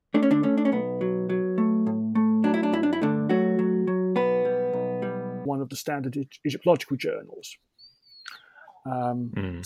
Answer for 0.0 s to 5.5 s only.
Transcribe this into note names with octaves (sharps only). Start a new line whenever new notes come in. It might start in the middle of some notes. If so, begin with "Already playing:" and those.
A3 D4
C#4
D3 D4
A3 C#4
D4
C#4
B1 B3
F#3
F#3
A3
A2
A3
F#3 D4
E4
D4
G2 E4
D4
E4
D3 A3 D4
F#3 A3 F#4
F#3
F#3
B1 B3 B4
G3
B1
G3